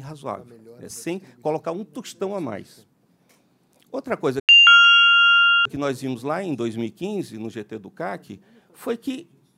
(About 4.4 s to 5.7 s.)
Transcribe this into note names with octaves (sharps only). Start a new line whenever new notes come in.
F7
F6
F7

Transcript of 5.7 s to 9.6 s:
que nós vimos lá em 2015, no GT do CAC, foi que